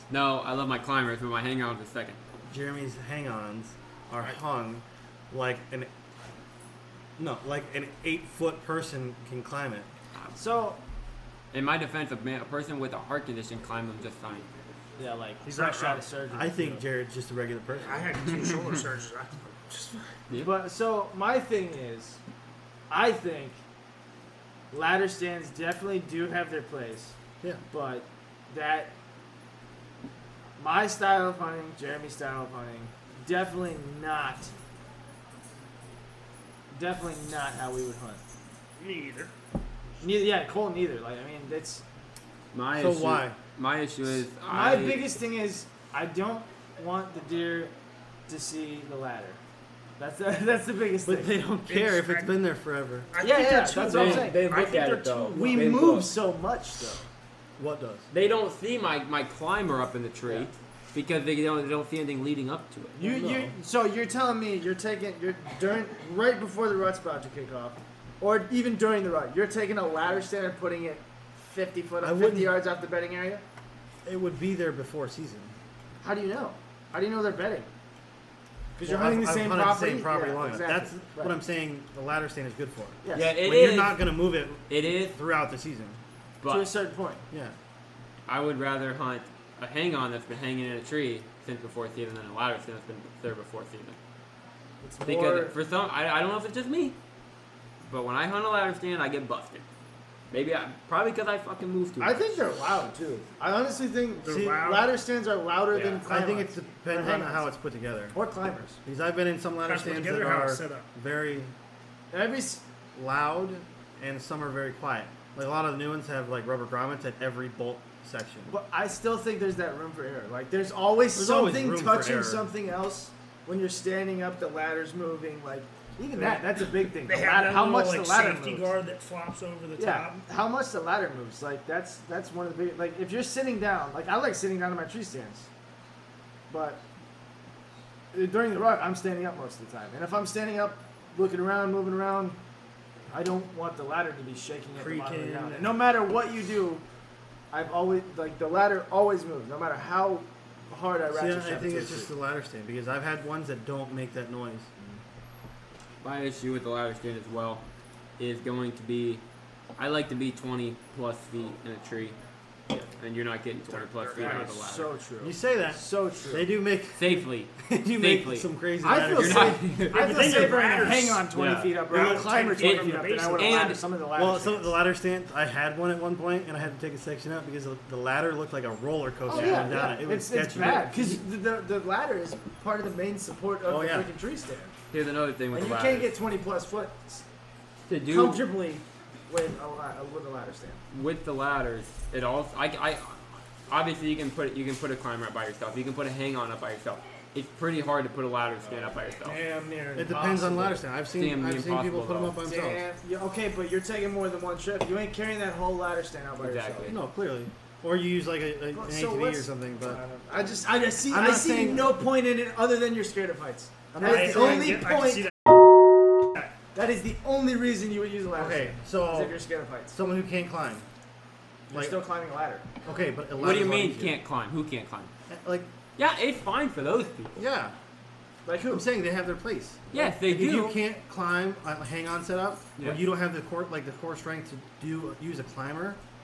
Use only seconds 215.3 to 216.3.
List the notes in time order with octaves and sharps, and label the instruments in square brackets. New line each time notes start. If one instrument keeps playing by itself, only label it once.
[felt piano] F#4 D#5 A#5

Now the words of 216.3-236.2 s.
that. That is the only reason you would use a ladder okay. stand. Is if So you're scared of heights. someone who can't climb, You're like still climbing a ladder. okay, but a What do you ladder's mean easier. can't climb? Who can't climb? Uh, like Yeah, it's fine for those people. yeah, Like who? I'm saying they have their place. Yes, they Like, do. If you can't climb a hang on setup, Yeah. or you don't have the core like the core strength to do use a climber,